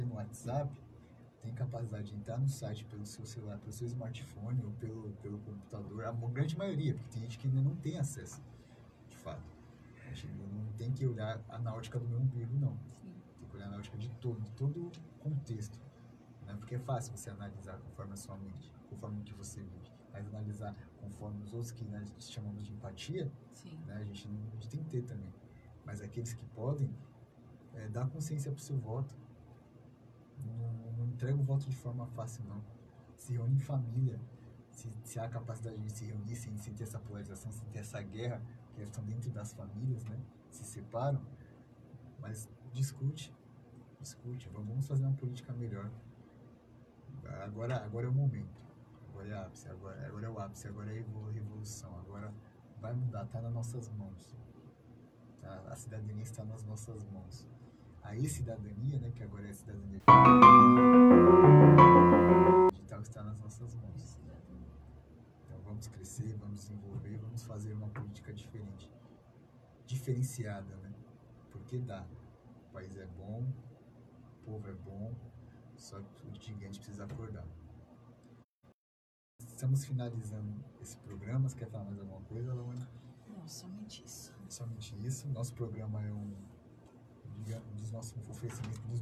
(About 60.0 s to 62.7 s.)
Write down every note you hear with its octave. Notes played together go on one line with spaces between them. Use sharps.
C2 B5 C#6
B3 C#6 D#6
B2 C6 D6
B2
B3
B3
F2
F#3
D3
F2
F2 B5 C#6
F2
F2
F#3
F#3